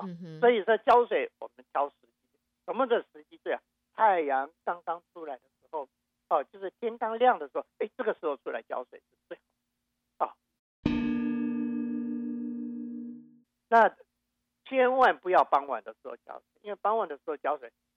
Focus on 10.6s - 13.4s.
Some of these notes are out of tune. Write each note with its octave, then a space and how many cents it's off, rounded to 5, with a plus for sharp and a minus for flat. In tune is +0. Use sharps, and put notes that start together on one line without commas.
D3 +35 A#3 +40 D4 +0